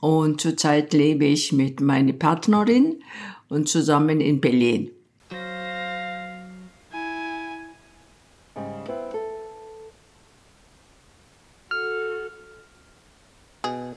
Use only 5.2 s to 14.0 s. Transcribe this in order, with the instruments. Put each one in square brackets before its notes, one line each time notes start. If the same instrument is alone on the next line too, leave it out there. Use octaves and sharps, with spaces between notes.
[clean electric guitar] F#3 [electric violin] C5 A#6 [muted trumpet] F5
[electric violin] E4 G#5
[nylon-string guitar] G#2 C#3 G3
B3 C4 E4 B4
A4
[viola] F#4 A4 [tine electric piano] F6
[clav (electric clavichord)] B2 [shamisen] G#4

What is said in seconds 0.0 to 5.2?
Und zurzeit lebe ich mit meiner Partnerin und zusammen in Berlin.